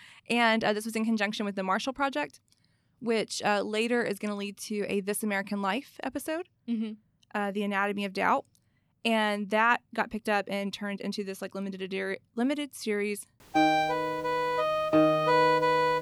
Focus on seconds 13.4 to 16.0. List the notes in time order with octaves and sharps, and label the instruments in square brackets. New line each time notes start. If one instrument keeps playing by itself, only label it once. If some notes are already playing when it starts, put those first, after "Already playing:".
[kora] D#3 [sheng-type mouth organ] G5
[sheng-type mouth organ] B4
B4
D#5
[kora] D#3 [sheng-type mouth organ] D#5
[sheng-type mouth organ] B4
B4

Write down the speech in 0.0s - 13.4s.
And uh, this was in conjunction with the Marshall Project, which uh, later is going to lead to a This American Life episode, hmm uh, The Anatomy of Doubt. And that got picked up and turned into this like limited limited series